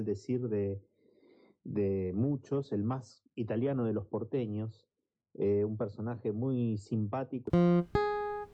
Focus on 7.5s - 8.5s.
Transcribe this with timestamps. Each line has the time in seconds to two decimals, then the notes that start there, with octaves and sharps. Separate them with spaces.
7.53 F3
7.95 G#4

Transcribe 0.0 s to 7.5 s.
decir de, muchos, el más italiano de los porteños, eh, un personaje muy simpático